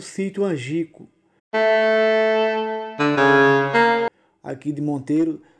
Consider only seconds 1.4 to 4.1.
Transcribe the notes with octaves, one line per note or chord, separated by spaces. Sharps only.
A3
D3
C#3
A#3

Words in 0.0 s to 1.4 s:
sítio Angico,